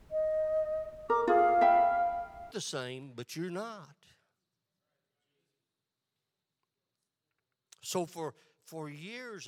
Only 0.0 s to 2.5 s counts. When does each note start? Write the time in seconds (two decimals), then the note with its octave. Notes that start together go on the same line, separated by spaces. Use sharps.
0.11 D#5
1.10 A#4 D6
1.28 F4 G#4 F5
1.61 E5 G5 B5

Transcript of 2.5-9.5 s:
the same, but you're not. So for, for years